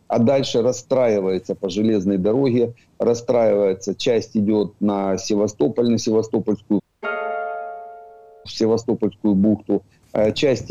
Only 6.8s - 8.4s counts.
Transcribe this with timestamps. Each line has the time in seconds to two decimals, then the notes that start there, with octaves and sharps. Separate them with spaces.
7.02 G#4 A4 C#5 D#5 F5